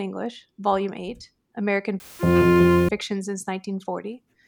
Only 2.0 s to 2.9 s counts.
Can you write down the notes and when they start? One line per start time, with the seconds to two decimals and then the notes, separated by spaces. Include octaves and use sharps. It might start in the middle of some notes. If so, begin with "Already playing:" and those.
2.23 F2 F4
2.42 F2
2.60 F2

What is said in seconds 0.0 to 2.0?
English, Volume 8, American